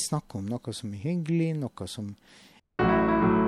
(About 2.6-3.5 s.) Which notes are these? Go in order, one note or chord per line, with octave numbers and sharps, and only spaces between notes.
A1 A2 F#3 F#4
E4
E4
A2 F#3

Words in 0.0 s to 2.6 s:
snakke om noe som er hyggelig, noe som